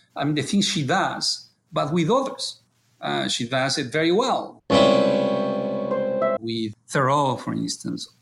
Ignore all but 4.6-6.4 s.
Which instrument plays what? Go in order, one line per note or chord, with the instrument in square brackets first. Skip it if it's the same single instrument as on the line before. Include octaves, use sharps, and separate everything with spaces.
[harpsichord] C#2 C3 G3 C4 E4 [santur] C#5
[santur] C5
E5